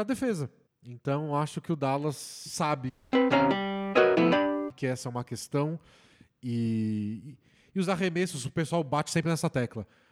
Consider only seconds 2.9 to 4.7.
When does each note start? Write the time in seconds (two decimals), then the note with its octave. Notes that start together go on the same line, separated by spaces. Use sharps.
3.13 C4 B4
3.30 D#2 C3 C#4 F5 A#5
3.51 G3
3.95 F#4 A#4 B4 C#5 D#5 E5
4.17 F3 A3 B3 E4
4.32 D4 G4 D5 B5